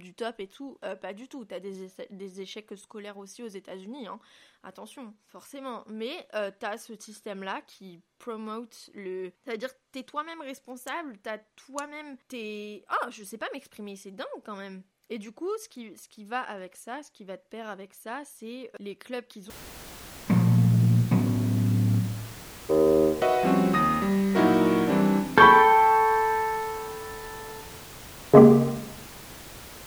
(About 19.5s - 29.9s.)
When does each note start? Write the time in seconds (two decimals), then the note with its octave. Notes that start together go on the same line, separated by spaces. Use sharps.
20.30 A#2 F3 F#3 A3
21.11 A2 F#3 B3 C#4
22.69 D#2
23.22 F#4 B4 D#5 E5 F#5
23.43 F3 G3 C4 C#4 F#4
23.73 D#2 D#6 A#6
24.02 G3
24.35 A#2 F#3 D#4 E4 F#4 A#4
24.87 E3 G3 C4 D4
25.38 A4 G5 B5 C#6 G6
28.34 C#3 G#3 A#3 G4